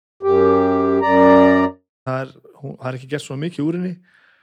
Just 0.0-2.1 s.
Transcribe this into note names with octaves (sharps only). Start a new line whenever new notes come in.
F#2 G4
F#2 D5 A#5